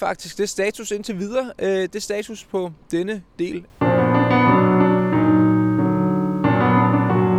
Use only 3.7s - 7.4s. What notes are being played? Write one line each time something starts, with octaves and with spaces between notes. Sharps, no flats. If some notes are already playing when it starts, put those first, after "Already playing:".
A#2 F3 D4
B3
D4
B3
B2 F#3 D4
D4
A#2 F#3 D#4
D3 F#3
A#2 F#3 D4
B3
D4
D4
A#2 F#3 F#4